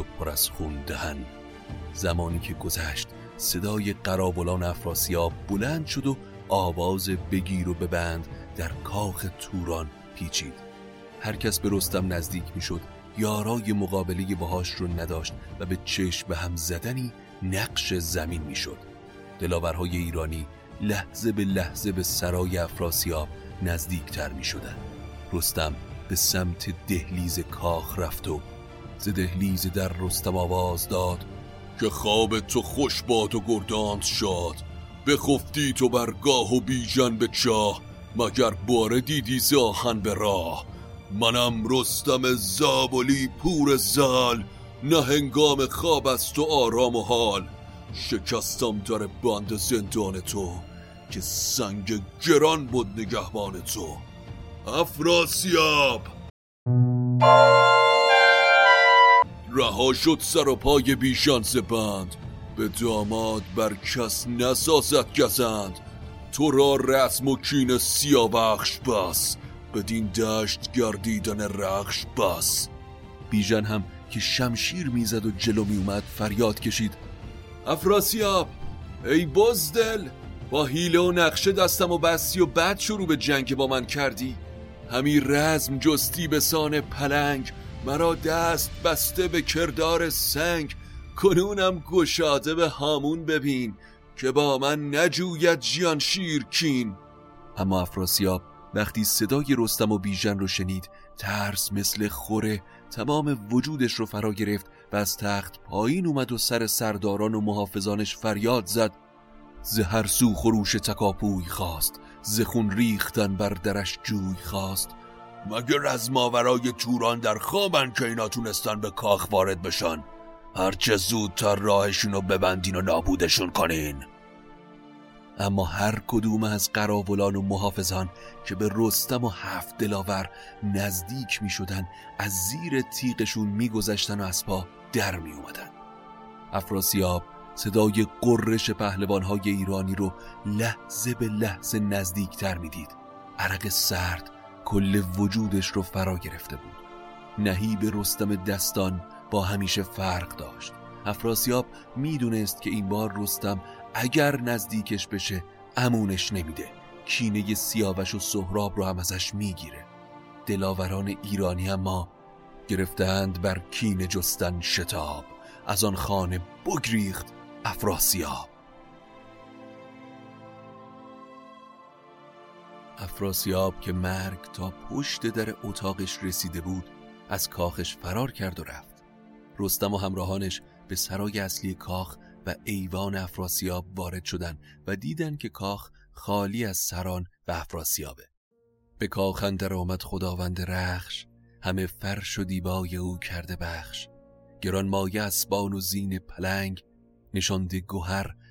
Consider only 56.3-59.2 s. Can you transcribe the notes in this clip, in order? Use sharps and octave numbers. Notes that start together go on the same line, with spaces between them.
B2
A#4 C#5 D#5 F5 A5 C6
G5
B5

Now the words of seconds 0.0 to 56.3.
و پر از خون دهن. زمانی که گذشت صدای قرابلان افراسیاب بلند شد و آواز بگیر و ببند در کاخ توران پیچید. هر کس به رستم نزدیک می‌شد یارای مقابله باهاش رو نداشت و به چشم به هم زدنی نقش زمین می‌شد. دلاورهای ایرانی لحظه به لحظه به سرای افراسیاب نزدیکتر می شدن. رستم به سمت دهلیز کاخ رفت و ز دهلیز در رستم آواز داد که خواب تو خوش باد و گردانت شاد. بخفتی تو برگاه و بیژن به چاه مگر باره دیدی زاهن به راه؟ منم رستم زابلی پور زال نه هنگام خواب است و آرام و حال. شکستم در بند زندان تو که سنگ گران بود نگهبان تو. افراسیاب